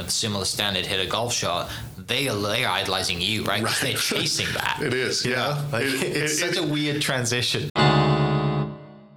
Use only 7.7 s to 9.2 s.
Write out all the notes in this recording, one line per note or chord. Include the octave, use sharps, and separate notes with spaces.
D2 G#2 C#3 G#3 A5